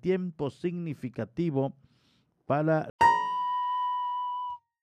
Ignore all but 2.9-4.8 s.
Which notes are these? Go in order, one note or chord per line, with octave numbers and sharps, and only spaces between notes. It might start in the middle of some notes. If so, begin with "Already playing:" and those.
A#5 B5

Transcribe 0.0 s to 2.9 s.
tiempo significativo para